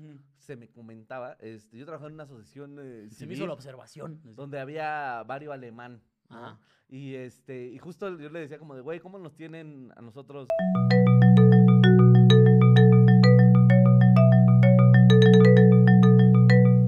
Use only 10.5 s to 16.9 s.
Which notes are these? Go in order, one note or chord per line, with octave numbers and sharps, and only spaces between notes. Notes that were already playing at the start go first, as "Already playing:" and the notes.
Already playing: E5
F#3
B2
F#3 B4
B2
F#3
B2 A4
F#3
B2
F#3 F#4
B2
F#3
B2 A4
F#3
B2
F#3 A4
B2
F#3
B2 B4
F#3
B2
F#3 C#5
B2
F#3
B2 E5
F#3
B2
F#3 C#5
B2
F#3
B2 A4
A4
F#3
A4
B2 B4
F#3 A4
B2
F#3
B2 A4
F#3
B2
F#3 B4
B2